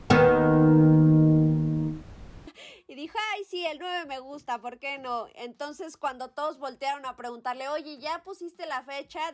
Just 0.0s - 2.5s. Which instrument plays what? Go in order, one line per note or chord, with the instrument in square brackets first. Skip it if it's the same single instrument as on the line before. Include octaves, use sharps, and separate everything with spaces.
[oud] D#2 D#3 B3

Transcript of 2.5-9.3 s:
y dijo, ay, sí, el 9 me gusta, ¿por qué no? Entonces cuando todos voltearon a preguntarle, oye, ¿ya pusiste la fecha?